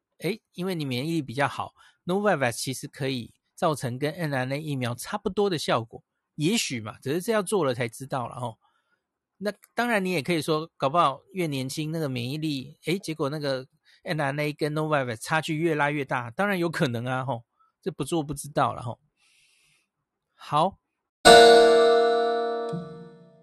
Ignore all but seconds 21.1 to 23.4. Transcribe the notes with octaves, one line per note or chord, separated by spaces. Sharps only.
A#3 D4 E4 F5 F#5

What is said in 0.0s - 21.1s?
哎，因为你免疫力比较好，Novavax 其实可以造成跟 mRNA 疫苗差不多的效果。也许嘛，只是这要做了才知道了哦。那当然，你也可以说，搞不好越年轻那个免疫力，诶，结果那个 mRNA 跟 n o v a v 差距越拉越大，当然有可能啊，吼，这不做不知道了，吼。好，